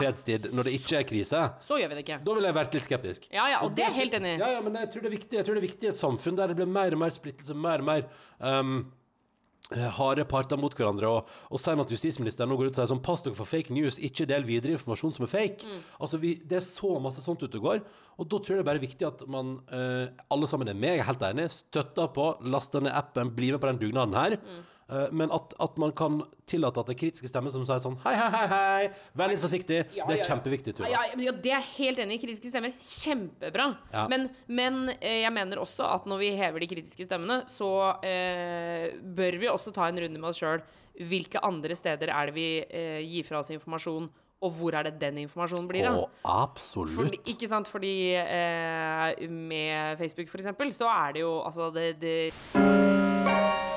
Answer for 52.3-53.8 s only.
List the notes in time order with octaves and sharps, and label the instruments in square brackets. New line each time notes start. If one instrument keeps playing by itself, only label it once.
[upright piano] C#3 [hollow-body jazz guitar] G3 [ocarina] D5
[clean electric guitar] C#5 G5 A#5 [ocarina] D#5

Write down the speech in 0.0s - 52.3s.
fredstid, når det ikke er krise, Så gjør vi det ikke. da ville jeg vært litt skeptisk. Ja, ja, og det er jeg helt enig i. Ja, ja, men jeg tror det er viktig Jeg tror det er viktig i et samfunn der det blir mer og mer splittelse, mer og mer um, harde parter mot hverandre. Og, og senest justisministeren nå går ut og sier sånn Pass dere for fake news, ikke del videre informasjon som er fake. Mm. Altså, vi, Det er så masse sånt ute og går. Og da tror jeg det er bare viktig at man eh, alle sammen er med, jeg er helt enig, støtter på, laster ned appen, blir med på den dugnaden her. Mm. Eh, men at, at man kan tillate at det er kritiske stemmer som sier sånn Hei, hei, hei, hei, vær litt forsiktig. Ja, det er ja, kjempeviktig, Tuva. Ja, ja, det er jeg helt enig i. Kritiske stemmer, kjempebra. Men, men eh, jeg mener også at når vi hever de kritiske stemmene, så eh, bør vi også ta en runde med oss sjøl. Hvilke andre steder er det vi eh, gir fra oss informasjon, og hvor er det den informasjonen blir av? Å, absolutt. Fordi, ikke sant, fordi eh, med Facebook eksempel, så er det jo Altså, det, det,